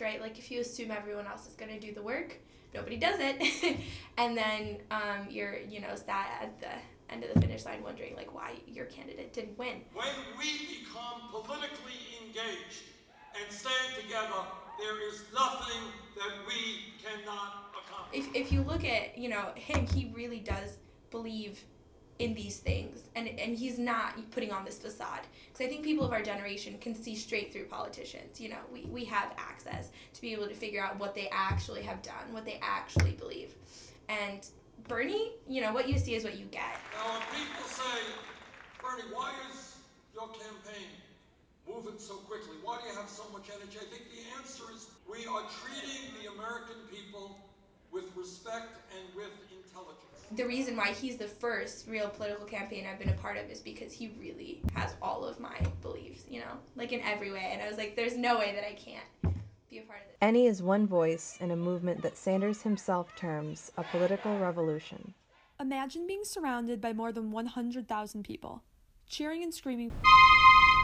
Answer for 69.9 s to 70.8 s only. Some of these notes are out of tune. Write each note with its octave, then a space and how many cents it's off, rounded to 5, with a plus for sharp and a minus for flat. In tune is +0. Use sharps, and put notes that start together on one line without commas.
C6 -5 D#6 +0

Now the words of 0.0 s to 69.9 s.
right? Like if you assume everyone else is going to do the work, nobody does it, and then um, you're, you know, sat at the end of the finish line wondering like why your candidate didn't win. When we become politically engaged and stand together, there is nothing that we cannot accomplish. If if you look at you know him, he really does believe in these things. And and he's not putting on this facade. Because i think people of our generation can see straight through politicians. You know we, we have access to be able to figure out what they actually have done what they actually believe. And bernie you know what you see is what you get. Now, when people say, Bernie, why is your campaign moving so quickly? Why do you have so much energy? I think the answer is we are treating the American people with respect and with intelligence. the reason why he's the first real political campaign I've been a part of is because he really has all of my beliefs, you know, like in every way. And I was like, there's no way that I can't be a part of this. Annie is one voice in a movement that Sanders himself terms a political revolution. Imagine being surrounded by more than 100,000 people, cheering and screaming